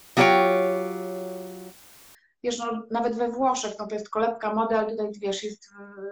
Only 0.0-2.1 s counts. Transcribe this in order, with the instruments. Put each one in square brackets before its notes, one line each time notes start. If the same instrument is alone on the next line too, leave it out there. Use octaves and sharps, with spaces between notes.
[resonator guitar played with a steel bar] F#3 F4 G4 G#4 C#5 G5